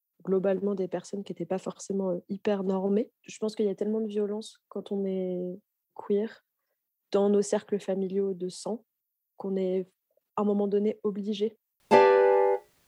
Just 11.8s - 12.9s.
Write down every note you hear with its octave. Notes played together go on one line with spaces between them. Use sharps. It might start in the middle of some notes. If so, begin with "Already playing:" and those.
G4 B4 D5 F5 G#5 A5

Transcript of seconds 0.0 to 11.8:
globalement des personnes qui n'étaient pas forcément hyper normées. Je pense qu'il y a tellement de violence quand on est queer dans nos cercles familiaux de sang qu'on est à un moment donné obligé